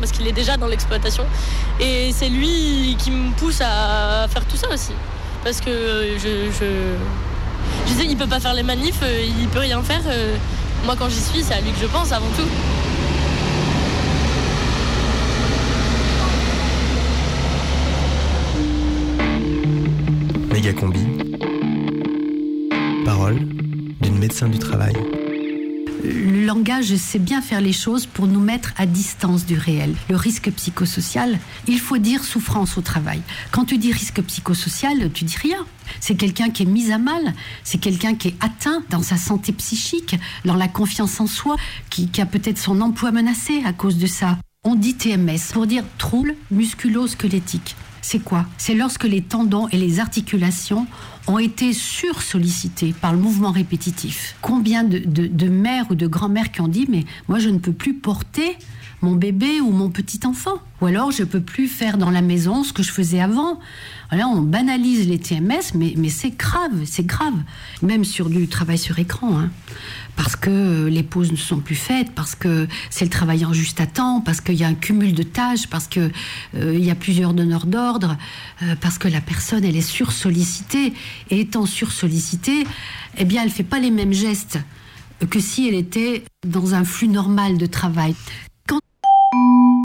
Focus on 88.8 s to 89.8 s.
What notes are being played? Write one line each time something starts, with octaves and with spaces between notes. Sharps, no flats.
G5
B3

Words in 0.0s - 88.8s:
parce qu'il est déjà dans l'exploitation et c'est lui qui me pousse à faire tout ça aussi parce que euh, je je, je sais il peut pas faire les manifs, il peut rien faire. moi quand j'y suis c'est à lui que je pense avant tout. Méga Combi. Parole d'une médecin du travail. Le langage sait bien faire les choses pour nous mettre à distance du réel. Le risque psychosocial, il faut dire souffrance au travail. Quand tu dis risque psychosocial, tu dis rien. C'est quelqu'un qui est mis à mal, c'est quelqu'un qui est atteint dans sa santé psychique, dans la confiance en soi, qui, a peut-être son emploi menacé à cause de ça. On dit TMS pour dire trouble musculo-squelettique. C'est quoi? C'est lorsque les tendons et les articulations ont été sursollicités par le mouvement répétitif. Combien de, de- de mères ou de grand-mères qui ont dit mais moi je ne peux plus porter mon bébé ou mon petit enfant ou alors je peux plus faire dans la maison ce que je faisais avant. Voilà, on banalise les TMS mais, mais c'est grave, c'est grave. Même sur du travail sur écran hein. parce que les pauses ne sont plus faites, parce que c'est le travail en juste à temps, parce qu'il y a un cumul de tâches, parce que euh, il y a plusieurs donneurs d'ordre, euh, parce que la personne elle est sursollicitée et étant sursollicitée, eh bien elle fait pas les mêmes gestes que si elle était dans un flux normal de travail. Quand